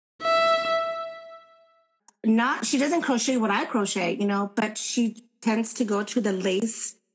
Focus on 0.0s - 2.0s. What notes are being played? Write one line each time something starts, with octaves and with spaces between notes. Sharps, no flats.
E5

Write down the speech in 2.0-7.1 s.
not she doesn't crochet what I crochet, you know, but she tends to go to the lace,